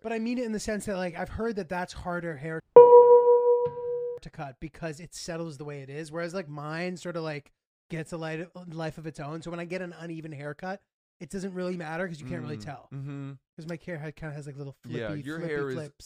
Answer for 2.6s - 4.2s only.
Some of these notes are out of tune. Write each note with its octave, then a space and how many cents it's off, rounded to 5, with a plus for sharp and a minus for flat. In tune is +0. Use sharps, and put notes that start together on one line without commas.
B4 -35